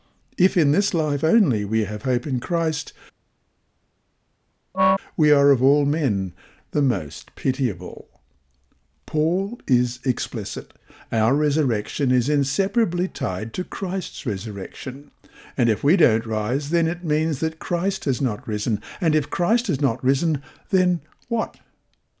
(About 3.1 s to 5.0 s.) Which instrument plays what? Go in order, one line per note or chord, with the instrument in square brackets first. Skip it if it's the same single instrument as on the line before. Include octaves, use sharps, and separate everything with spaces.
[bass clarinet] G3 [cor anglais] C#5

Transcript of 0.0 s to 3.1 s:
If in this life only we have hope in Christ,